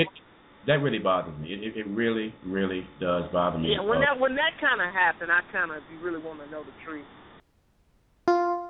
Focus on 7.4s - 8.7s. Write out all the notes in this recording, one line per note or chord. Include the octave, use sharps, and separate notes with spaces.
F4